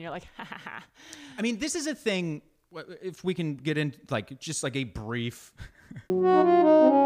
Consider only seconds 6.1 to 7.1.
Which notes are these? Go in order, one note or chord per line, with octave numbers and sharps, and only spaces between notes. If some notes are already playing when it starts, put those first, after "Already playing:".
Already playing: F#3
F#4
D#4
F4
D#4
C4
C#4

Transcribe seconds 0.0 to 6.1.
you're like, ha ha ha. I mean, this is a thing. If we can get in like just like a brief,